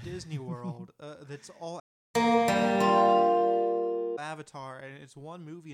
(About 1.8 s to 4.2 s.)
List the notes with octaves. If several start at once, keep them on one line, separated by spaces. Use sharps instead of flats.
A#3
G3
F4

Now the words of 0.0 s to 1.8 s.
Disney World uh, that's all